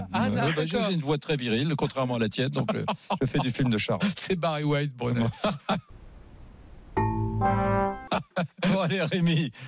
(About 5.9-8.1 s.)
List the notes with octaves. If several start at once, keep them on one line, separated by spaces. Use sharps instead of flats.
G#1 A2 E4 G4 A5
G3 C4 C5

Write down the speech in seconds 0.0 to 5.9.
Ah, bah, j'ai une voix très virile, contrairement à la tienne, donc euh, je fais du film de charme. C'est Barry White, Bruno.